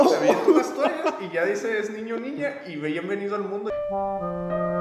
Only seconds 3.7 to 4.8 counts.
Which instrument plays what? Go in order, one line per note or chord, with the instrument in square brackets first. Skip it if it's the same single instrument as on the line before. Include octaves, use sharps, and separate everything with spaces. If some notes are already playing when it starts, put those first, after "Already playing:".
Already playing: [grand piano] D5
[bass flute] G3
F3
[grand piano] D#5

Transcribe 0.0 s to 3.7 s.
te avienta unas toallas y ya dice es niño o niña y bienvenido al mundo